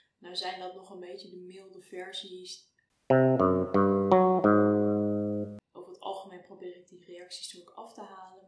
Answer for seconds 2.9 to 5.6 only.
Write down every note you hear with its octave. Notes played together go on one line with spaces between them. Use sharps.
C3
F#2
G2
F#3
G#2